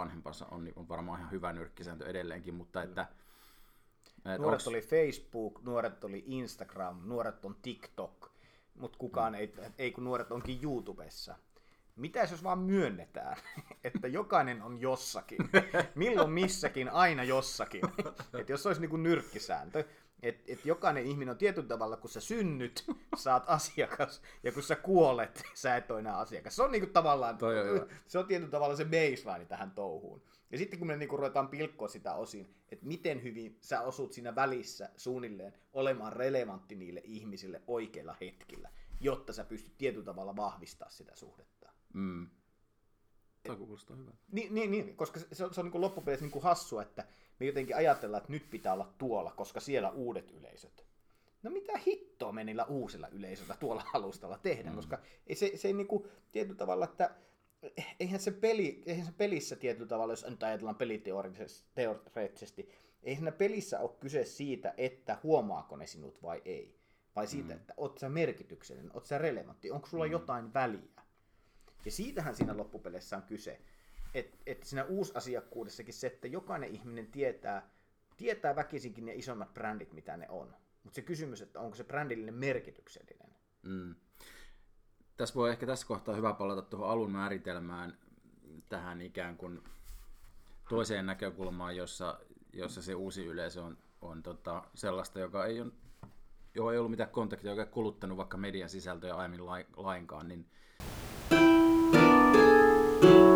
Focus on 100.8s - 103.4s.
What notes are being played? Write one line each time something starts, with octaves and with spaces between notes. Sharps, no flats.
E4 G5
B3 D4 A#4 D5
G#4 A4
F#3 E4 F#4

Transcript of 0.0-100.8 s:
vanhempansa on, niin on varmaan ihan hyvä nyrkkisääntö edelleenkin, mutta että... että nuoret onks... oli Facebook, nuoret oli Instagram, nuoret on TikTok, mutta kukaan mm. ei, ei kun nuoret onkin YouTubessa. Mitä jos vaan myönnetään, että jokainen on jossakin, milloin missäkin, aina jossakin. Että jos olisi niin kuin nyrkkisääntö, että et jokainen ihminen on tietyllä tavalla, kun sä synnyt, saat asiakas, ja kun sä kuolet, sä et ole enää asiakas. Se on niinku tavallaan, Toi on se on tietyllä tavalla se baseline tähän touhuun. Ja sitten kun me niinku ruvetaan pilkkoa sitä osin, että miten hyvin sä osut siinä välissä suunnilleen olemaan relevantti niille ihmisille oikeilla hetkillä, jotta sä pystyt tietyllä tavalla vahvistaa sitä suhdetta. Mm. Tämä kuulostaa hyvältä. Niin, niin, niin koska se, se on, se on niin loppupeleissä niin hassua, että me jotenkin ajatellaan, että nyt pitää olla tuolla, koska siellä uudet yleisöt. No mitä hittoa me niillä uusilla yleisöillä tuolla alustalla tehdään, mm. koska ei se, se ei niin kuin, tietyllä tavalla, että eihän se, peli, eihän se pelissä tietyllä tavalla, jos nyt ajatellaan peliteoreettisesti, eihän siinä pelissä ole kyse siitä, että huomaako ne sinut vai ei, vai siitä, mm. että oot sä merkityksellinen, oot sä relevantti, onko sulla mm. jotain väliä. Ja siitähän siinä loppupeleissä on kyse, että et siinä uusasiakkuudessakin se, että jokainen ihminen tietää, tietää väkisinkin ne isommat brändit, mitä ne on. Mutta se kysymys, että onko se brändillinen merkityksellinen. Mm. Tässä voi ehkä tässä kohtaa hyvä palata tuohon alun määritelmään tähän ikään kuin toiseen näkökulmaan, jossa, jossa se uusi yleisö on, on tota sellaista, joka ei ole, johon ei ollut mitään kontaktia, joka ei kuluttanut vaikka median sisältöjä aiemmin lainkaan, niin